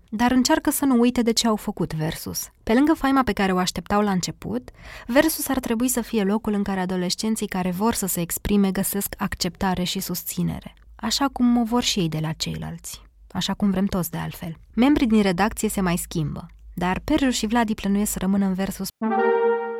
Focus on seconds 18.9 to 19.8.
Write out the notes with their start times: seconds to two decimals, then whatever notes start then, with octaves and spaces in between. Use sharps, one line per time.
19.01 A3
19.09 G4
19.17 A#4